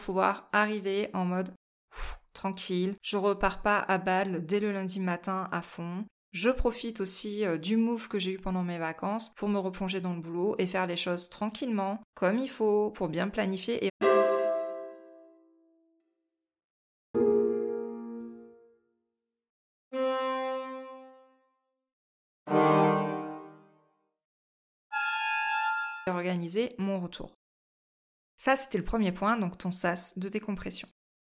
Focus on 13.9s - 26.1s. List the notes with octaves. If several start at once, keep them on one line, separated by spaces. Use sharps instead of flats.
E4 G4 C5 E5
A#3 F4 G#4
C4
D3 D#3 G3
G#5 A5 F6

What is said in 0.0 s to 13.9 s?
pouvoir arriver en mode tranquille. Je repars pas à balle dès le lundi matin à fond. Je profite aussi euh, du move que j'ai eu pendant mes vacances pour me replonger dans le boulot et faire les choses tranquillement, comme il faut, pour bien planifier et